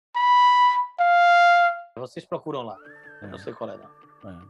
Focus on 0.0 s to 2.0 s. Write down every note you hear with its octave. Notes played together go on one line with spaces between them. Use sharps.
B5
F5